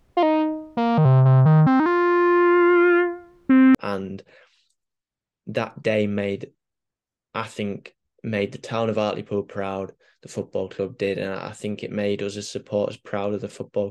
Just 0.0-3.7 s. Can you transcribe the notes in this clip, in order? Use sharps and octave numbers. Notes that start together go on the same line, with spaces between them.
F4
D#4
A#3
D#3
C3
C3
D#3
C4
D#4
F4
C4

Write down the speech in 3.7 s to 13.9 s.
And that day made, I think, made the town of Hartlepool proud. The football club did. And I think it made us as supporters proud of the football